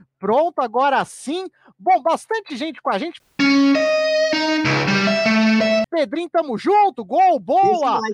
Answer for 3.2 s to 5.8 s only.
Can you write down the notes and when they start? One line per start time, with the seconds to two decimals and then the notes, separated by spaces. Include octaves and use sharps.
3.40 C#4
3.75 D#5
4.33 D#4
4.65 C#2
4.88 G3
5.07 E5
5.26 A3
5.61 E5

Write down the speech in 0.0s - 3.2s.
Pronto, agora sim. Bom, bastante gente com a gente.